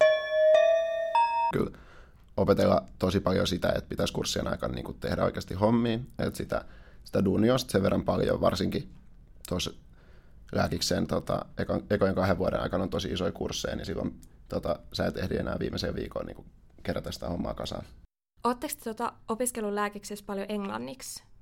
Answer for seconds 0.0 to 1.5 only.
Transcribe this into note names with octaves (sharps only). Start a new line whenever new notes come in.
D#5
E5
A#5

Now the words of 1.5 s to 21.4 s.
kyllä opetella tosi paljon sitä, että pitäisi kurssien aikana niin tehdä oikeasti hommia, että sitä, sitä duunia on sen verran paljon, varsinkin tuossa lääkikseen tota, eko, ekojen kahden vuoden aikana on tosi isoja kursseja, niin silloin tota, sä et ehdi enää viimeiseen viikkoon niin kerätä sitä hommaa kasaan. Oletteko tota, opiskelun lääkiksessä paljon englanniksi?